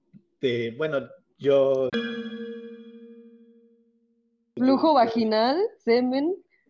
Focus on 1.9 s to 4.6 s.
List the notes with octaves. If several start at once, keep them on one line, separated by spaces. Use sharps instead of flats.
A3 A#3 A#4